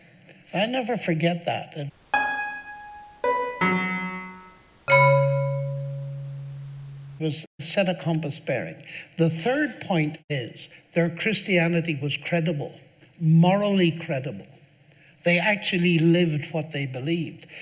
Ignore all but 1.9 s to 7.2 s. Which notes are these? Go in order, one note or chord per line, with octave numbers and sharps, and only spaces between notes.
G#5
B4
F#3
C#3 C#5 B5